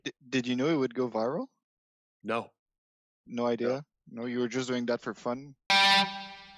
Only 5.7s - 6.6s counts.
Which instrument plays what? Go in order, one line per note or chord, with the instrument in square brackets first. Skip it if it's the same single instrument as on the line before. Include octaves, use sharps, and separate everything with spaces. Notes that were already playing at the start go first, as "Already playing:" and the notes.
Already playing: [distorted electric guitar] G3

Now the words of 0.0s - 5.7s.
D- did you know it would go viral? no No idea. No, you were just doing that for fun.